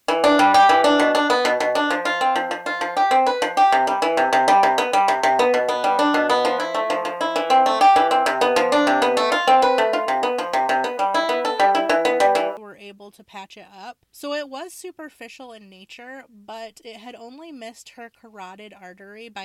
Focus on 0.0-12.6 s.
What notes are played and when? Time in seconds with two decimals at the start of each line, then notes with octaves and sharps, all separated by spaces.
0.08 E3
0.24 D4
0.39 G3
0.54 G4
0.69 E3
0.84 D4
1.00 B2
1.15 D4
1.30 B3
1.45 B2
1.60 B2
1.75 D4
1.90 F3
2.05 F4
2.21 C4
2.36 F3
2.51 F3
2.66 F4
2.81 F3
2.97 G4
3.11 C4
3.26 B4
3.42 F3
3.57 G4
3.72 C3
3.87 G3
4.02 E3
4.17 C3
4.33 C3
4.48 G3
4.63 C3
4.78 B3
4.93 G3
5.08 C3
5.23 C3
5.39 B3
5.54 B2
5.69 B3
5.84 G3
5.99 D4
6.14 B2
6.30 B3
6.45 F3
6.60 E4
6.75 A3
6.90 F3
7.05 F3
7.21 E4
7.36 E3
7.50 C4
7.66 A3
7.81 G4
7.96 E3
8.11 C4
8.26 C3
8.41 B3
8.56 F3
8.72 D4
8.87 C3
9.02 B3
9.17 A3
9.32 F4
9.47 C4
9.62 B4
9.78 A3
9.93 F4
10.08 C3
10.23 B3
10.38 F3
10.53 C3
10.69 C3
10.84 B3
10.99 G3
11.14 E4
11.29 B3
11.45 A4
11.60 G3
11.75 E4
11.89 E3
12.05 B3
12.20 G3
12.35 E3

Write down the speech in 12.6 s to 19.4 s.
were able to patch it up. So it was superficial in nature, but it had only missed her carotid artery by